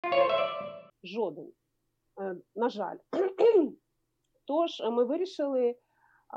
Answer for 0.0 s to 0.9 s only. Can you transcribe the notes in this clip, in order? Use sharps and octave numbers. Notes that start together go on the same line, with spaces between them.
F4
C#5
C5
E5
D5